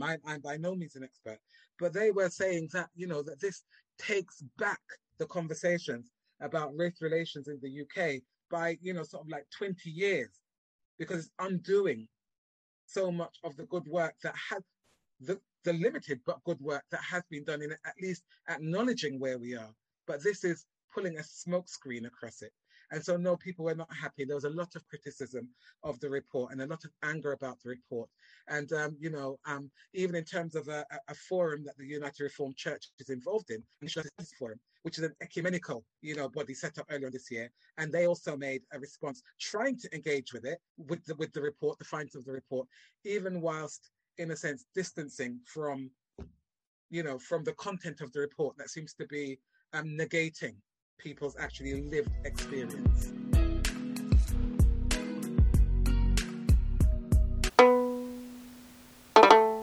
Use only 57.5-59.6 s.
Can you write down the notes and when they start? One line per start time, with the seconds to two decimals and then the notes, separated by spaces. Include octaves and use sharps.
57.59 B3
59.16 A3
59.23 G3
59.31 A3